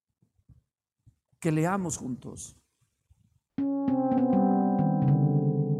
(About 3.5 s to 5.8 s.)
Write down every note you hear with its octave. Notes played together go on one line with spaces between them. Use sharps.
C#4
C4
B3
C4
G3
D#3
C#3
D3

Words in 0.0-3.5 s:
que leamos juntos